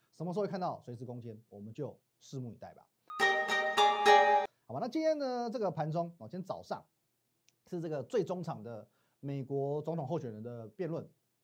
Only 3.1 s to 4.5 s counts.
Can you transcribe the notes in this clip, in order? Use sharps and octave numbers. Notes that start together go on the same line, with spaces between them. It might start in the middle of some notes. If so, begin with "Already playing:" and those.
Already playing: D#6
G4 A#4 D#5
G4 A#4 D#5
G#4 D5 A#5 D6
G#4 D5 G5 A#5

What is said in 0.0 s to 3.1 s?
什么时候会看到随时攻坚，我们就拭目以待吧。